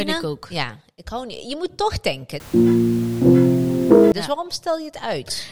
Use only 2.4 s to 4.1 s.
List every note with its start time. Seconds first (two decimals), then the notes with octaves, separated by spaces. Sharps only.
2.53 A#2 F3 A#3
3.21 C3 F3 C4
3.90 G#3 E4 A#4